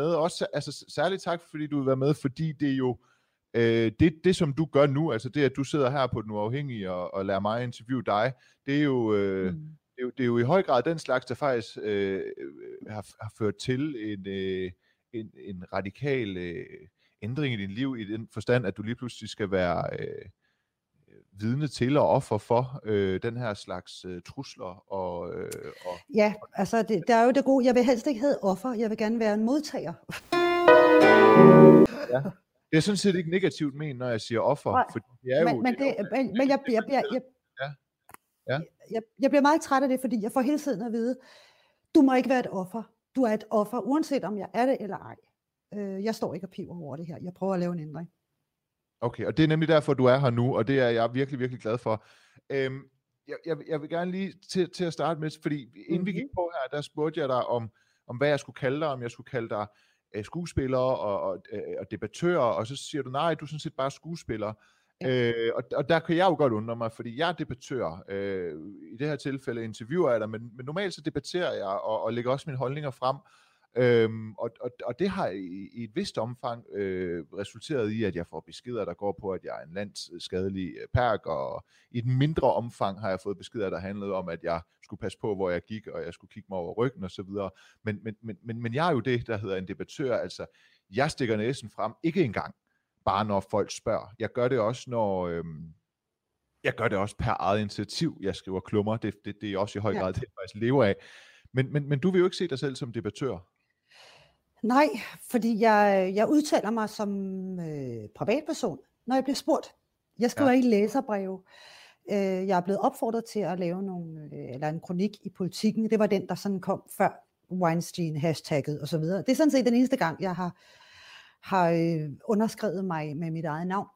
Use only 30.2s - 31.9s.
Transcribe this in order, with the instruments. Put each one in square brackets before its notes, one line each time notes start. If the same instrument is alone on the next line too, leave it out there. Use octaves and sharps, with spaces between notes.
[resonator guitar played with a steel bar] F4
[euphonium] D#4 [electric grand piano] B4 D#5
[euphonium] A2 [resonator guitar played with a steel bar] E3 B3 G4
[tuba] D#2 [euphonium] F#3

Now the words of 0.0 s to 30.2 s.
Også, altså, særligt tak fordi du være med, fordi det er jo øh, det, det, som du gør nu, altså det, at du sidder her på Den Uafhængige og, og lader mig interviewe dig, det er jo... Øh, mm. Det er, jo, det er jo i høj grad den slags, der faktisk øh, har, har ført til en, øh, en, en radikal øh, ændring i dit liv, i den forstand, at du lige pludselig skal være øh, vidne til og offer for øh, den her slags øh, trusler. Og, øh, og, ja, altså det, der er jo det gode, jeg vil helst ikke hedde offer, jeg vil gerne være en modtager.